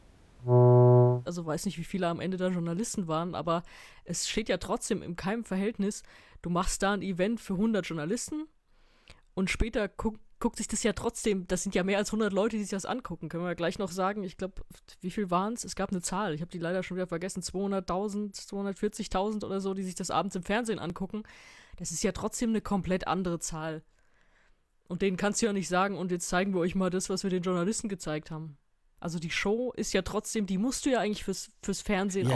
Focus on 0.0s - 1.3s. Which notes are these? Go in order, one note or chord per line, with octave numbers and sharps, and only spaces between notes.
B2